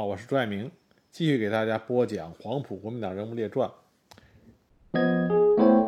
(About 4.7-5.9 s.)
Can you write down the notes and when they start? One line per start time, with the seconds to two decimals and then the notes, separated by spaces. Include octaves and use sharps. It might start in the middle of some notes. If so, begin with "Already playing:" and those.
4.94 F3 B3 D#5 G#6
5.30 G#4
5.57 A3 B3 E4 C5 C#5 G5